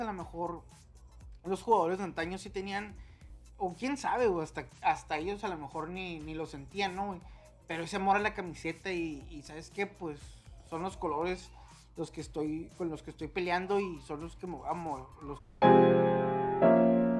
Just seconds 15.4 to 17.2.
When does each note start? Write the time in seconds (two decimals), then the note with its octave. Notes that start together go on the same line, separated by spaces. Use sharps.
15.62 C3 F3 G#3 C4 G#5
16.62 F3 A#3 C#4 E5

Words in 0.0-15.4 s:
lo mejor los jugadores de antaño sí tenían, o quién sabe, güey, hasta, hasta ellos a lo mejor ni, ni lo sentían, ¿no? Pero ese amor a la camiseta y, y ¿sabes qué? Pues son los colores los que estoy, con los que estoy peleando y son los que me voy a mo- los